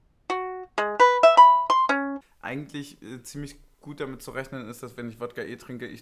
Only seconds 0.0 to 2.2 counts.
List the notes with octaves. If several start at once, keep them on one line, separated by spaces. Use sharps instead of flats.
F#4
G#3
B4
E5
B5
C6
C#4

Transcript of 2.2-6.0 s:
eigentlich äh, ziemlich gut damit zu rechnen ist, dass wenn ich Wodka E trinke, ich